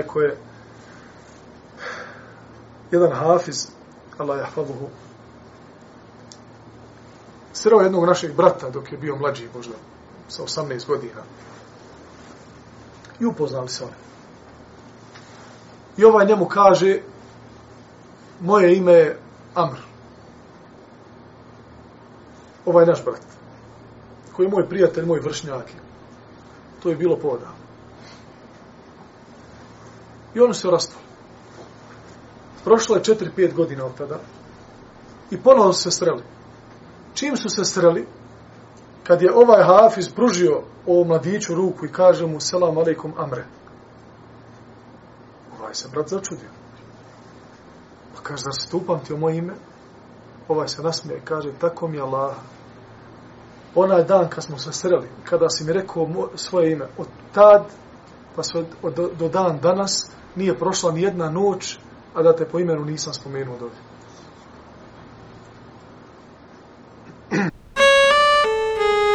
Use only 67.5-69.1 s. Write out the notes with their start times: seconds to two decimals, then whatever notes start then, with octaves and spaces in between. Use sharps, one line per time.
67.77 C#5
68.11 D5
68.44 A4
68.78 G#4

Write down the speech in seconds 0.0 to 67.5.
ko je jedan hafiz, Allah jahfaduhu, sreo jednog našeg brata dok je bio mlađi, možda sa 18 godina. I upoznali se oni. I ovaj njemu kaže, moje ime je Amr. Ovaj naš brat, koji je moj prijatelj, moj vršnjak. To je bilo poda. I oni se rastali. Prošlo je 4-5 godina od tada. I ponovno se sreli čim su se sreli, kad je ovaj hafiz pružio o mladiću ruku i kaže mu selam alaikum amre, ovaj se brat začudio. Pa kaže, zar se tupam moje ime? Ovaj se nasmije i kaže, tako mi je Allah. Onaj dan kad smo se sreli, kada si mi rekao svoje ime, od tad, pa sve od, do, do dan danas, nije prošla ni jedna noć, a da te po imenu nisam spomenuo dobiti.